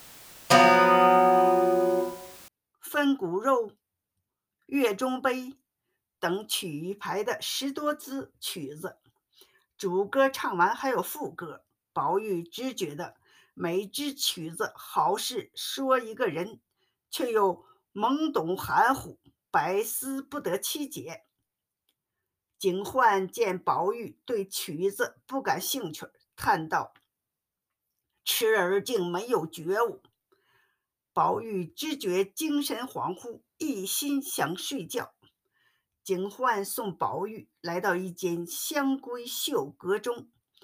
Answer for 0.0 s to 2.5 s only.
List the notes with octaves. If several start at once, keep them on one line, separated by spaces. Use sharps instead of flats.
F3 F#3 B3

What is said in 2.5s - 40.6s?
”“分骨肉”“月中杯”等曲牌的十多支曲子。主歌唱完，还有副歌。宝玉只觉得。每支曲子好似说一个人，却又懵懂含糊，百思不得其解。警幻见宝玉对曲子不感兴趣，叹道：“痴儿竟没有觉悟。”宝玉只觉精神恍惚，一心想睡觉。警幻送宝玉来到一间香闺绣阁中。